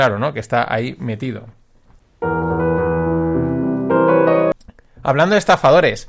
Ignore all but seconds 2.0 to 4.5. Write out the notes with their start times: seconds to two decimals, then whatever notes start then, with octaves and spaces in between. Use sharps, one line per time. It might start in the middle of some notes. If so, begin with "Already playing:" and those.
2.22 E2 A#4
2.42 A#4
2.50 E2
2.60 B4
2.78 E2
3.06 E3
3.35 C3
3.63 G3
3.90 E3 A#4 C5
4.08 B4 C#5
4.18 G3
4.27 C#5 D#5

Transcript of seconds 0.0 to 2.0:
claro, ¿no? Que está ahí metido.